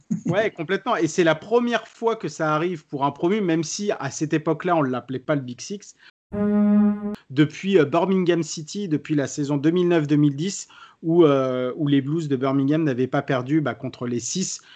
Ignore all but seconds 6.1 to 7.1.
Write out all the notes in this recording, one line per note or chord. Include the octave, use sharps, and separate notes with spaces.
G#3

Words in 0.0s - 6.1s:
ouais, complètement. Et c'est la première fois que ça arrive pour un promu, même si à cette époque-là, on ne l'appelait pas le Big Six,